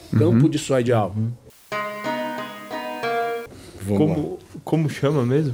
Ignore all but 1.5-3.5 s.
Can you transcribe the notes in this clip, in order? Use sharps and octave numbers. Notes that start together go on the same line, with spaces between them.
G#3
B3 D#4
G#3
B3 D#4
A#3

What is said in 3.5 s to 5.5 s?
Vamos lá. Como, como chama mesmo?